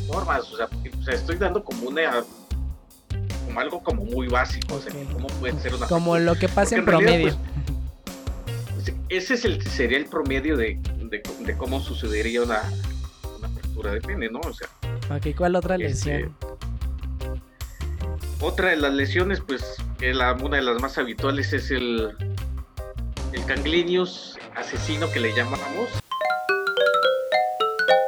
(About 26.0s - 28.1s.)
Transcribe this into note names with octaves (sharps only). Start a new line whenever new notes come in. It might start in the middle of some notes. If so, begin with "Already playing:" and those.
C6
D#5 F#5
F6
G4 F#6
F6
B4 D5
F6
E6
C5 F6
D#5 F#5
A4 E6
F#6
C5 D#5 G5